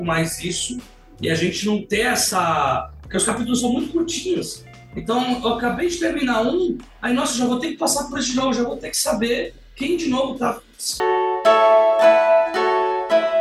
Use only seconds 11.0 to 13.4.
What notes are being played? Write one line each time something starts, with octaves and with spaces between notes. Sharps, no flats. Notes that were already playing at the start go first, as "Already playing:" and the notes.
Already playing: F#4 A4 C#5
E4 A4 C#5 E5
E4 B4 F#5 A5
F#4 A4 C#5
E4 B4 E5 B5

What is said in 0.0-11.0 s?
mais isso e a gente não ter essa porque os capítulos são muito curtinhos. Então, eu acabei de terminar um, aí, nossa, já vou ter que passar por esse jogo, já vou ter que saber quem de novo tá.